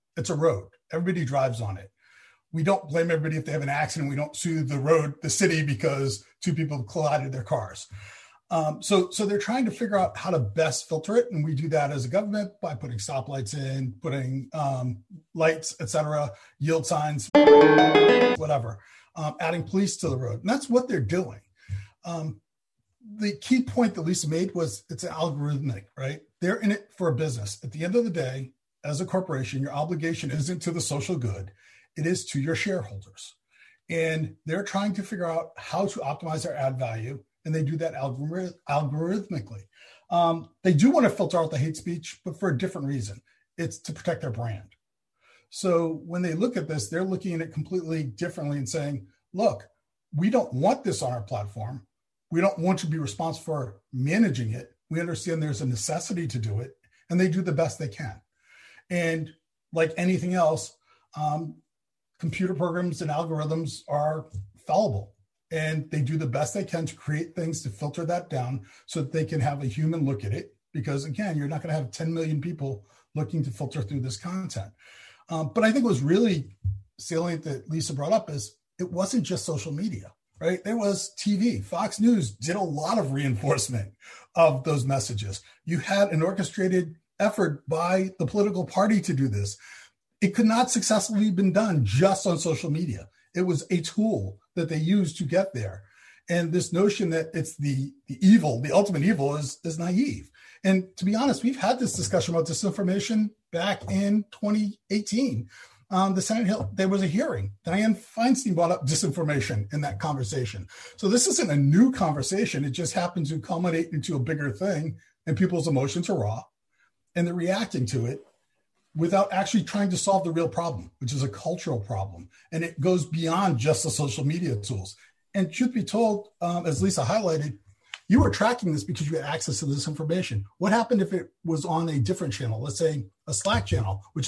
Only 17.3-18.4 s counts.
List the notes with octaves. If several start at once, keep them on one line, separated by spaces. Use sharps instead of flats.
D4
A4
D#3
F#5
G#4
B3
B3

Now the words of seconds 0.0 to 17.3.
It's a road. Everybody drives on it. We don't blame everybody if they have an accident. We don't sue the road, the city, because two people collided their cars. Um, so, so they're trying to figure out how to best filter it, and we do that as a government by putting stoplights in, putting um, lights, etc., yield signs,